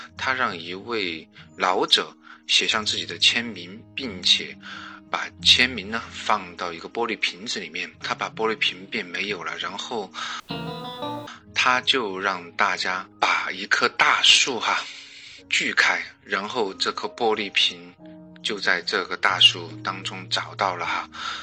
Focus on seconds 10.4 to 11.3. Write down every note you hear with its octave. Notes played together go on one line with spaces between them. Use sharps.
E2 C#3 E3 A#3
B3
B3
A#2 D4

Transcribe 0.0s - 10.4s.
他让一位老者写上自己的签名，并且把签名呢放到一个玻璃瓶子里面。他把玻璃瓶变没有了，然后